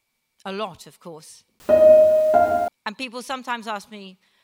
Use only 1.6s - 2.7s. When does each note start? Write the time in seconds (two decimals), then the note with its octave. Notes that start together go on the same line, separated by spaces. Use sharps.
1.69 D#5
2.34 F5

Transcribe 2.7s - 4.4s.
And people sometimes ask me,